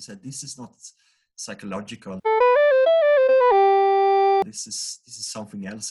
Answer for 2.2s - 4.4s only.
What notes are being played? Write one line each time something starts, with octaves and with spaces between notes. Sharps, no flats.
A4
B4
D5
C5
E5
D5
C5
C5
B4
G4